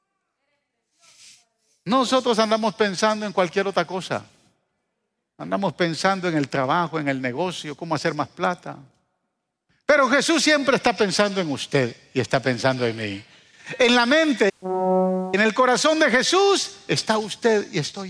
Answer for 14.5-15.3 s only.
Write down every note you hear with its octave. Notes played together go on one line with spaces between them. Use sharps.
F#3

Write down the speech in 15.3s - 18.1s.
en el corazón de Jesús está usted y estoy